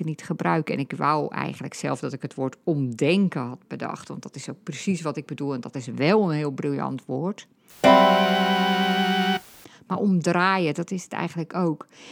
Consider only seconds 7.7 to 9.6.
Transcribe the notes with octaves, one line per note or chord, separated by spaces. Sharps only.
F#3 G3 C4 D5 E5 F#5 B5